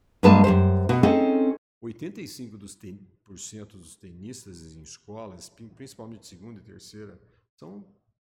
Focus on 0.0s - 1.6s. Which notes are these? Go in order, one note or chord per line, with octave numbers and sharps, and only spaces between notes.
G2 F#3 G#3 A#3 B4 A5
F#2 C3 G4 C5
B2 F#4
C4 C#4 D#4 G#4 A4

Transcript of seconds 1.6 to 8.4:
85% dos, dos tenistas em escolas, principalmente de segunda e terceira, são